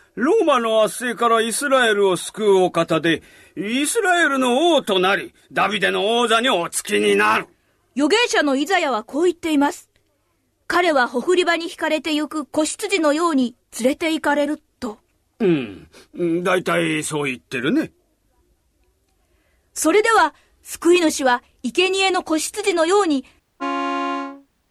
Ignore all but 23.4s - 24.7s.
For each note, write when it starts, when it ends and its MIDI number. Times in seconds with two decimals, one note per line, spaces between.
23.61 24.38 61
23.61 24.30 65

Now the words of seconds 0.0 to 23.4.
ローマの圧政からイスラエルを救うお方で、イスラエルの王となり、ダビデの王座にお付きになる。預言者のイザヤはこう言っています。彼はほふり場に惹かれてゆく子羊のように連れて行かれると。うん。大体そう言ってるね。それでは、救い主は生贄の子羊のように